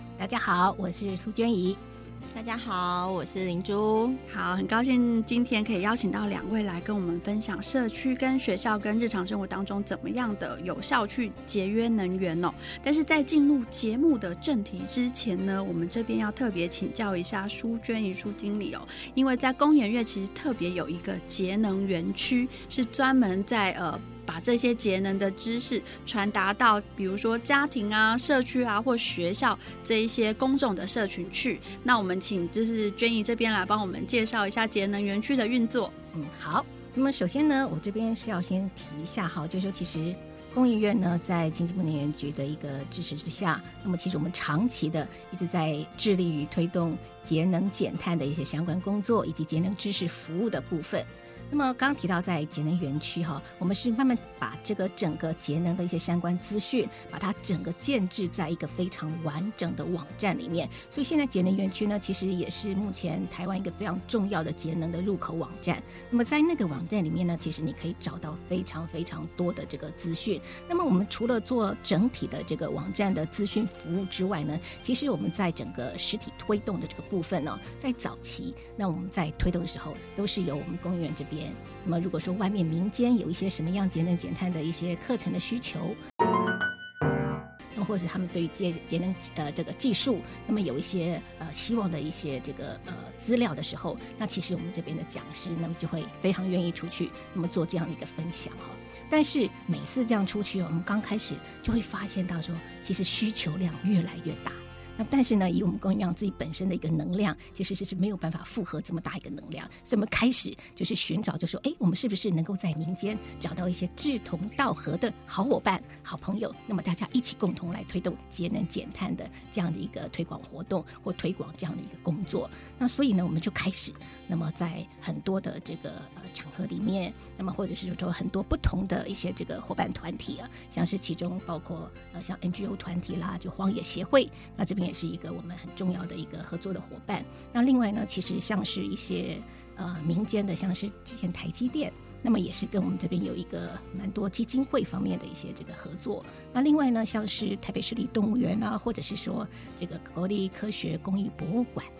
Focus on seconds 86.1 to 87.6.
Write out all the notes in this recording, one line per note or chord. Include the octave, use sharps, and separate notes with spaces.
A#2 F#3 A3 A#5
C6
F#6
F#6
D2 C3 G3 A#3